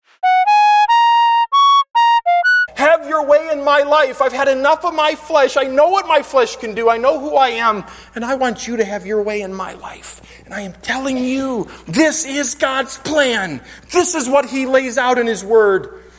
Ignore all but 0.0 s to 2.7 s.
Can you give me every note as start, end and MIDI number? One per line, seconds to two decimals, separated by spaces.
0.23 0.45 78
0.46 0.84 80
0.88 1.43 82
1.52 1.80 85
1.95 2.18 82
2.26 2.41 77
2.44 2.63 90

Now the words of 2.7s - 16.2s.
Have your way in my life. I've had enough of my flesh. I know what my flesh can do. I know who I am. And I want you to have your way in my life. And I am telling you, this is God's plan. This is what He lays out in His Word.